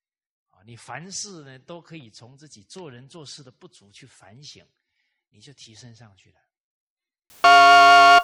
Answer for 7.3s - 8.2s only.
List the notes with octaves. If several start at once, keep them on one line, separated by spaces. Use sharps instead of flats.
F5 C#6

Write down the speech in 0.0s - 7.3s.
啊，你凡事呢都可以从自己做人做事的不足去反省。你就提升上去了，